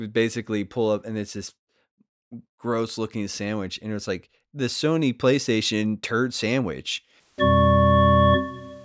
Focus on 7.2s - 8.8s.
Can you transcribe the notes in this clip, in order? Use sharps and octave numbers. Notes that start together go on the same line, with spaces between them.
F2 B2 G3 D5 C#6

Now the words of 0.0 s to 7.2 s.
basically pull up, and it's this gross looking sandwich, and it was like the Sony PlayStation turd sandwich.